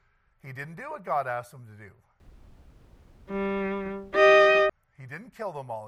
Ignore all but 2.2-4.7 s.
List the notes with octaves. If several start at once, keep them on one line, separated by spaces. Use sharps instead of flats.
G3
G4 D#5